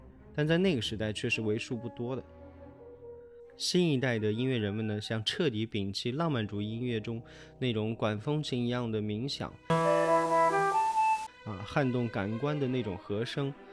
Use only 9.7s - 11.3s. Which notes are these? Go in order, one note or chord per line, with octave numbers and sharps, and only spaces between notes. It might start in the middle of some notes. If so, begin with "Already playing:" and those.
Already playing: E3
D5
E4
E4
G4
A5
A5